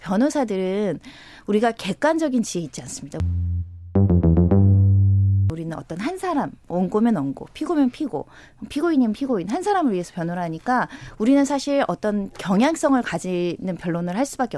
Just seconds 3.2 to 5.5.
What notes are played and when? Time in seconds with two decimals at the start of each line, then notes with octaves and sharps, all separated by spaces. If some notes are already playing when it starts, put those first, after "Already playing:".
Already playing: F2
3.95 G2
4.10 F2
4.23 E2
4.37 F2
4.51 G2